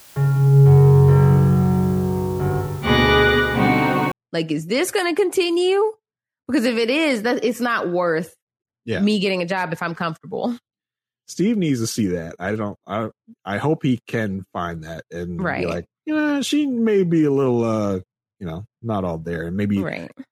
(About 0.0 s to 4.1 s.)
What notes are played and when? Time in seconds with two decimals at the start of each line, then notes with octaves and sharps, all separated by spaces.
0.16 C#3
0.65 F#2
1.08 B1
2.39 G1
2.83 D2 B2 G#4 D6 F#6 A#6
3.53 B2 D3 G3 C4 D#4 F#4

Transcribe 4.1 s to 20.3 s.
Like, is this going to continue? Because if it is, that it's not worth Yeah. me getting a job if I'm comfortable. Steve needs to see that. I don't. I I hope he can find that and Right. be like, yeah, she may be a little, uh, you know, not all there, and maybe Right.